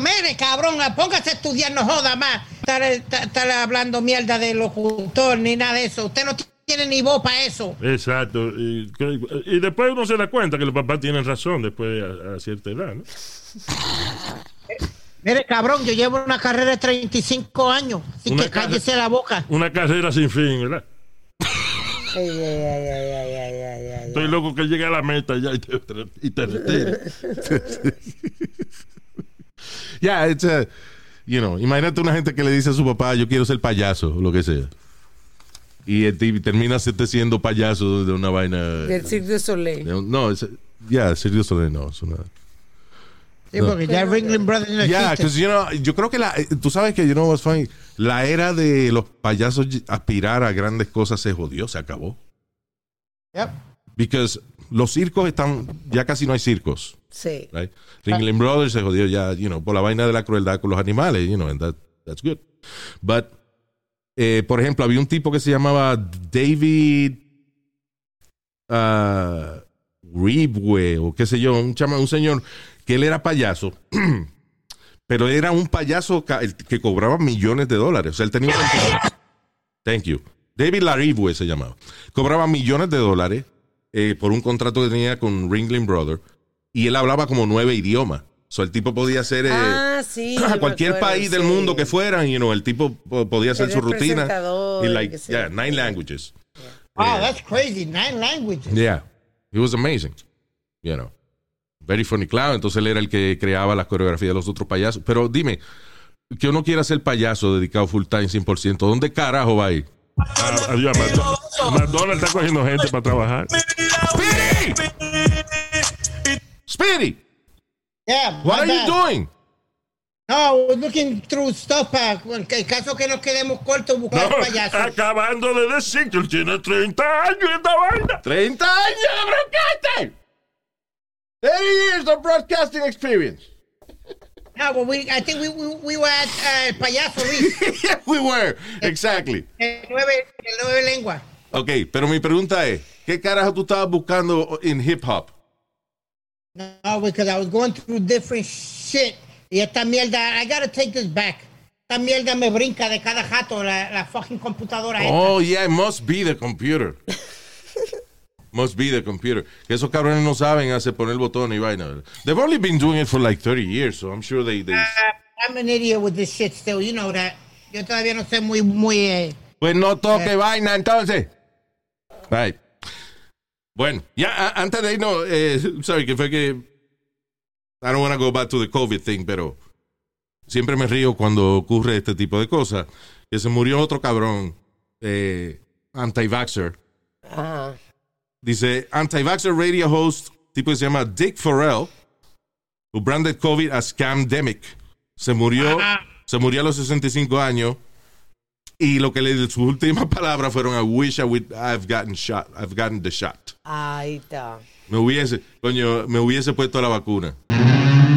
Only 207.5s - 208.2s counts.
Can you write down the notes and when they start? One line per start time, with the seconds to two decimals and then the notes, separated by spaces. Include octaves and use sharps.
207.51 A#2
207.58 B2
207.65 C3
207.72 C#3
207.99 D3